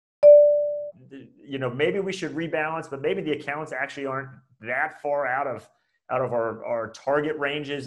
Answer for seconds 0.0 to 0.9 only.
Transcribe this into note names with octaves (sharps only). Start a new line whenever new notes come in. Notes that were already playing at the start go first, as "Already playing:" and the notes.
D5